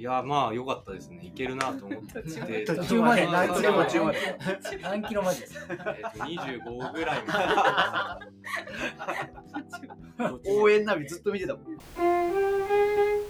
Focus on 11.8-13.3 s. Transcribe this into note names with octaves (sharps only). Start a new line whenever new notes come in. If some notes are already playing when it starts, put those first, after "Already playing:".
F4
G4
G#4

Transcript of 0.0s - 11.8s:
や、まあ良かったですね。いけるなと思ってて。途中まで 何キロまで途中まで何キロまでです？えっと、25ぐらいまで。応援ナビずっと見てたもん。